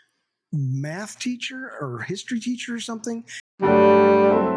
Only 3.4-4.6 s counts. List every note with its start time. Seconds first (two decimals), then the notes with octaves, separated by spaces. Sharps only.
3.62 G2 D3 F#3 G3 A3
4.30 F#3 C4 E4 A4 E5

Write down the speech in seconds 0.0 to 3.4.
math teacher or history teacher or something.